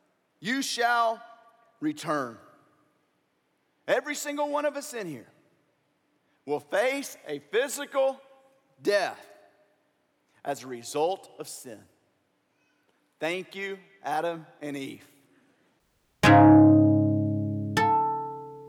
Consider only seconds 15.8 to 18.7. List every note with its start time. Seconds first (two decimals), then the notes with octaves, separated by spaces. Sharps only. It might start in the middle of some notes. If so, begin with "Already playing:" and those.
16.23 G#2 C#3 G#3
17.77 A4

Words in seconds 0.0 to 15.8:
you shall return. Every single one of us in here will face a physical death as a result of sin. Thank you, Adam and Eve.